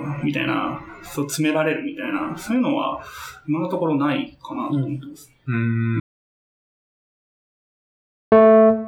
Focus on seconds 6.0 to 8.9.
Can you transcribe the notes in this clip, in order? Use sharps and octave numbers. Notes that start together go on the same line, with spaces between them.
A3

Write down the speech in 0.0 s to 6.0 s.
みたいな、そう詰められるみたいな、そういうのは今のところないかなと思ってます。うーん。